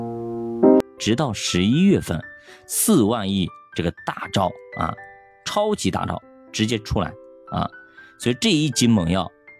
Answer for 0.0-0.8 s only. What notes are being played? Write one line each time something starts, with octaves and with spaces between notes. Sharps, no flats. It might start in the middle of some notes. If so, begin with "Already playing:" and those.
Already playing: A#2
G3 C4 D#4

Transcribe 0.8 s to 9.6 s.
直到十一月份，四万亿这个大招啊，超级大招直接出来啊，所以这一剂猛药